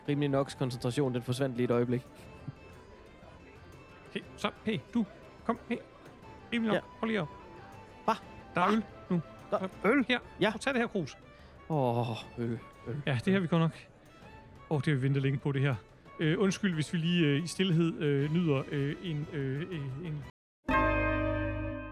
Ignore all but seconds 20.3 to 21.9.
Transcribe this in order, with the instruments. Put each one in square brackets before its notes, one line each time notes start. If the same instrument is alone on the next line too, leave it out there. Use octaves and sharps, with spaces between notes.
[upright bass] G#1 D#2 [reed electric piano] C4 [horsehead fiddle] D#4 D5 [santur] C5 D#5 A5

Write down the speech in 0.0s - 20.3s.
Rimelig nok koncentrationen, den forsvandt lige et øjeblik. Hey, så, hey, du. Kom, hey. Rimelig nok. Ja. Hold lige op. Hva? Der er øl nu. Der øl? Her. Ja. Prøv, tag det her krus. Åh, oh, øl. øl. Ja, det her vi godt nok. Åh, oh, det har vi ventet længe på, det her. Øh, undskyld, hvis vi lige øh, i stillhed øh, nyder øh, en, øh, øh, en,